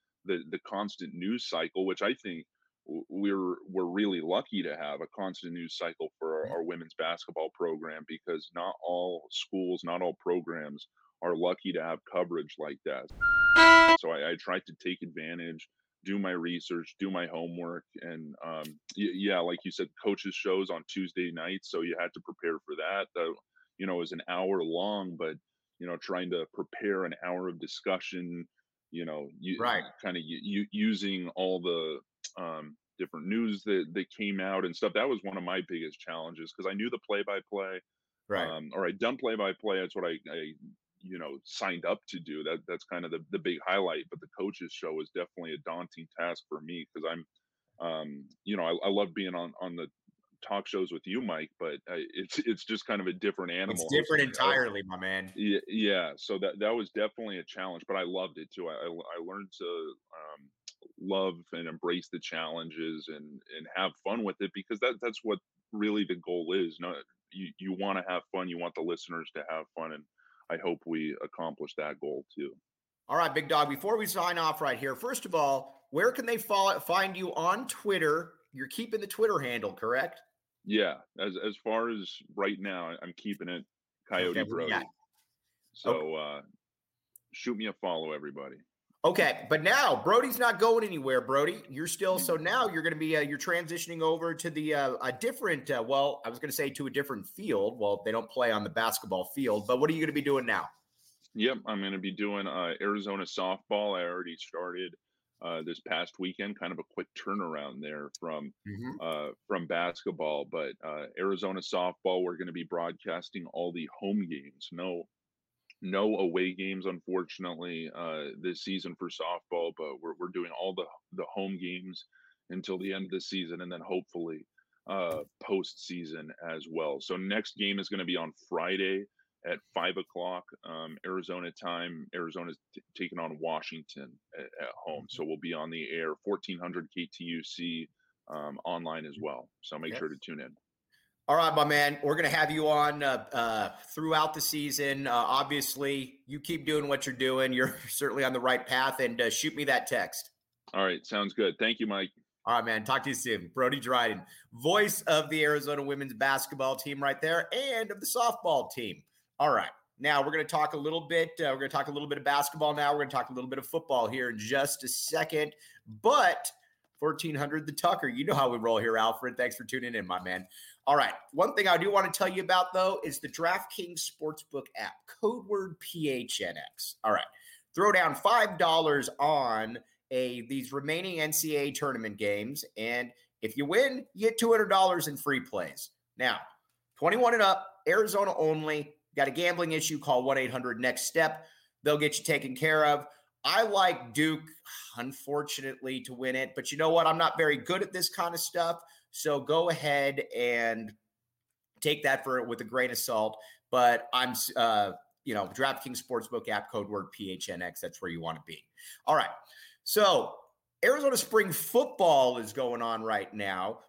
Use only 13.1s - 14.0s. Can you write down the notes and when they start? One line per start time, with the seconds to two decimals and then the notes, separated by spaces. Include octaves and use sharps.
13.20 F6
13.55 E4